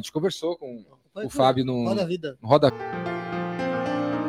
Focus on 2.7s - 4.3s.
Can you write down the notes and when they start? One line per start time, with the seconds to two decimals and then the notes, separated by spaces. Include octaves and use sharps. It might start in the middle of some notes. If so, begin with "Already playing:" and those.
Already playing: A#2 A4
2.80 G4
2.93 F3
3.06 F4
3.32 F3
3.59 C4
3.73 A#2
3.86 D4
4.12 A#2 D#4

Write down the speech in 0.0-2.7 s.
gente conversou com Vai, o Fábio no Roda Vida. Roda